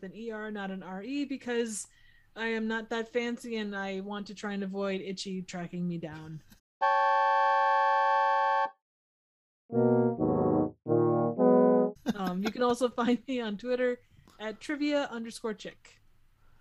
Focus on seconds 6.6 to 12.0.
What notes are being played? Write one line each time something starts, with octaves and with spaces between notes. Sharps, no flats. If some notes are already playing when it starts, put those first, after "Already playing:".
C#5 G5 A5
B2 A#3
D#2 G#2 B2 F#3
A#2 D#3
F#3 G#3 B3